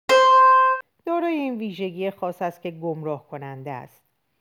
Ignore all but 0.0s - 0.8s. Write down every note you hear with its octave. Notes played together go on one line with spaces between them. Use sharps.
C5